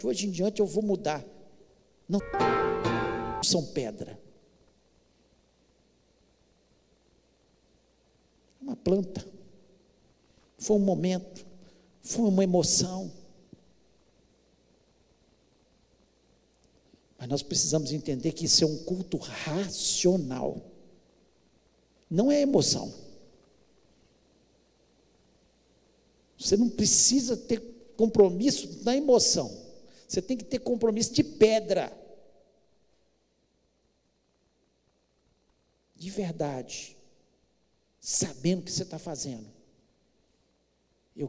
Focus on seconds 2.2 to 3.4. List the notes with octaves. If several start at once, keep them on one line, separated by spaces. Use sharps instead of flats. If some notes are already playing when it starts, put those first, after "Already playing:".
Already playing: A#4 C#5
G4
A#2 F3 A#3 A4
A#2 F3 A#3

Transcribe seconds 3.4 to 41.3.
são pedra. Uma planta. Foi um momento, foi uma emoção. Mas nós precisamos entender que isso é um culto racional. Não é emoção. Você não precisa ter compromisso na emoção. Você tem que ter compromisso de pedra. De verdade. Sabendo o que você está fazendo. Eu